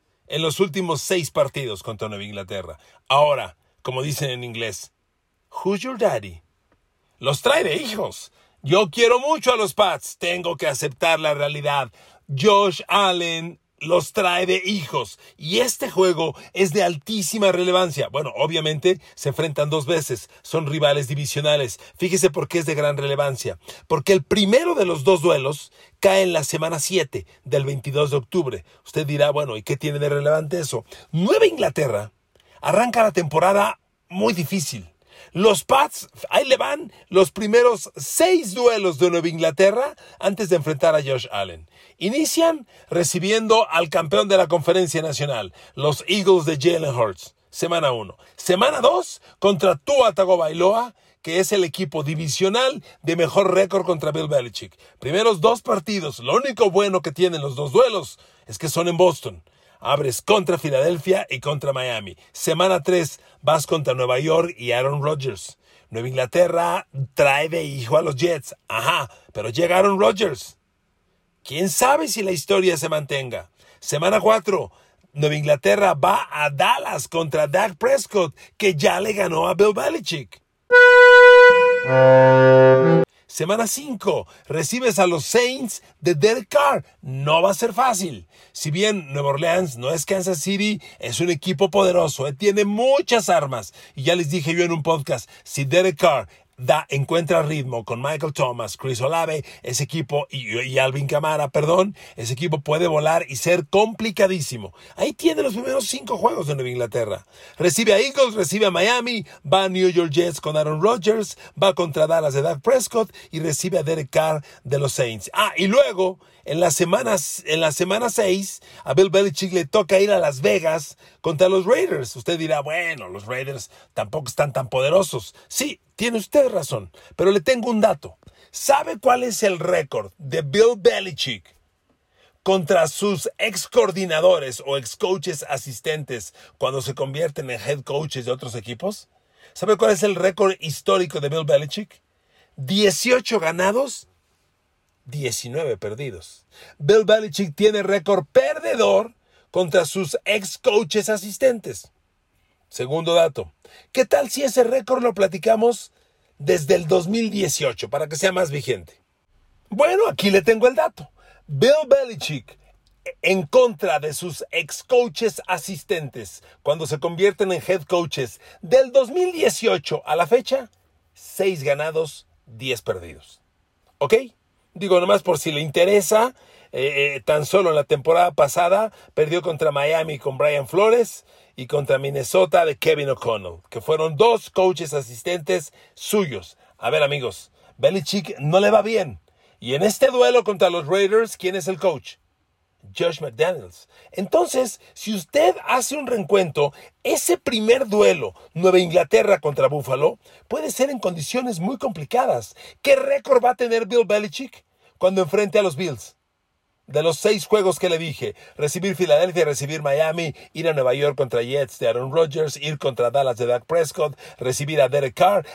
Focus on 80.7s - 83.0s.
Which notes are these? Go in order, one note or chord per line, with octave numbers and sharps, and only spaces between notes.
B4
C3
E3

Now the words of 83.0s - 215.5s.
Semana 5, recibes a los Saints de Derek Carr. No va a ser fácil. Si bien Nueva Orleans no es Kansas City, es un equipo poderoso, eh, tiene muchas armas. Y ya les dije yo en un podcast, si Derek Carr da, encuentra ritmo con Michael Thomas, Chris Olave, ese equipo, y, Alvin Camara, perdón, ese equipo puede volar y ser complicadísimo. Ahí tiene los primeros cinco juegos de Nueva Inglaterra. Recibe a Eagles, recibe a Miami, va a New York Jets con Aaron Rodgers, va contra Dallas de Dak Prescott y recibe a Derek Carr de los Saints. Ah, y luego en la semana, en la semana 6, a Bill Belichick le toca ir a Las Vegas contra los Raiders. Usted dirá, bueno, los Raiders tampoco están tan poderosos. Sí, tiene usted razón, pero le tengo un dato. ¿Sabe cuál es el récord de Bill Belichick contra sus ex coordinadores o ex coaches asistentes cuando se convierten en head coaches de otros equipos? ¿Sabe cuál es el récord histórico de Bill Belichick? 18 ganados 19 perdidos. Bill Belichick tiene récord perdedor contra sus ex coaches asistentes. Segundo dato, ¿qué tal si ese récord lo platicamos desde el 2018 para que sea más vigente? Bueno, aquí le tengo el dato. Bill Belichick en contra de sus ex coaches asistentes cuando se convierten en head coaches del 2018 a la fecha, 6 ganados, 10 perdidos. ¿Ok? Digo, nomás por si le interesa, eh, eh, tan solo en la temporada pasada perdió contra Miami con Brian Flores y contra Minnesota de Kevin O'Connell, que fueron dos coaches asistentes suyos. A ver amigos, Belichick no le va bien. Y en este duelo contra los Raiders, ¿quién es el coach? Josh McDaniels. Entonces, si usted hace un reencuentro, ese primer duelo, Nueva Inglaterra contra Buffalo, puede ser en condiciones muy complicadas. ¿Qué récord va a tener Bill Belichick cuando enfrente a los Bills? De los seis juegos que le dije, recibir Filadelfia, recibir Miami, ir a Nueva York contra Jets de Aaron Rodgers, ir contra Dallas de Dak Prescott, recibir a Derek Carr